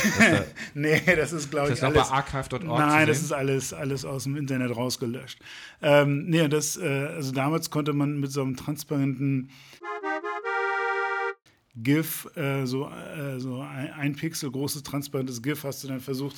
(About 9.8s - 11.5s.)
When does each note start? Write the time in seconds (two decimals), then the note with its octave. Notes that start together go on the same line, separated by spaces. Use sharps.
9.83 F4 G#4
10.03 D#4 G4
10.23 F4 G#4
10.44 G4 A#4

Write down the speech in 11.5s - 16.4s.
GIF, äh, so, äh, so ein, ein, Pixel großes transparentes GIF, hast du dann versucht,